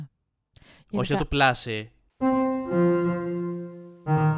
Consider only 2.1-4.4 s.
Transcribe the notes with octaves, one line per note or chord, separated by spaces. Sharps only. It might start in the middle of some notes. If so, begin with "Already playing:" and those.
C4
F3
D#3